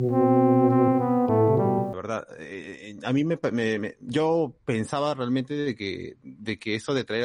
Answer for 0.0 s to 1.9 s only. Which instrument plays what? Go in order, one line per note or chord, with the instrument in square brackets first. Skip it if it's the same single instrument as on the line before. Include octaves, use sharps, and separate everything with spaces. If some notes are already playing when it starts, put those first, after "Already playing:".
Already playing: [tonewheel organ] B2
[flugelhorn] C4
C4
B3
[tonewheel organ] A2 [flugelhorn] A3
[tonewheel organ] C3
[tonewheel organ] B2 [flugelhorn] G3